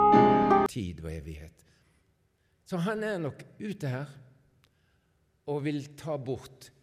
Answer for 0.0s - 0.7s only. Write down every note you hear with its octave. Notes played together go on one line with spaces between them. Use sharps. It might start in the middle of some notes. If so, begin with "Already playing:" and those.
Already playing: C2 G#4
C3 F3 G#3 D4
G4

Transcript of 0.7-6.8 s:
tid og evighet. Så han er nok ute her og vil ta bort